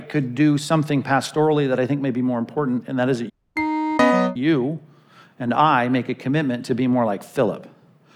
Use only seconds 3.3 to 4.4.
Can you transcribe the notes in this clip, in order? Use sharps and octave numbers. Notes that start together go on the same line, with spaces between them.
D#4 C7
B3 C#4 D#5 B5
F#3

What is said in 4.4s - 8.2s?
you and I make a commitment to be more like Philip,